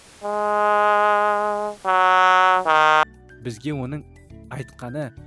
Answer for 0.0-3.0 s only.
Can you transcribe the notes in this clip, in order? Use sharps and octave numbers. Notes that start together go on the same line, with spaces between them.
G#3
F#3
D#3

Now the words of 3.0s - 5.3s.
бізге оның айтқаны